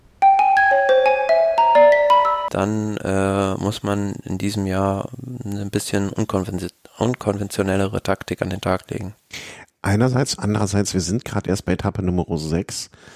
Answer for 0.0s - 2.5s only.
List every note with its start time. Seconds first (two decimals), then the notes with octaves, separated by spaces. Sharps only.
0.22 G5
0.39 G#5
0.57 G#6
0.71 C#5
0.89 C5
1.06 G#5
1.29 E5
1.58 A#5
1.75 D5
1.92 B6
2.10 B5
2.25 E6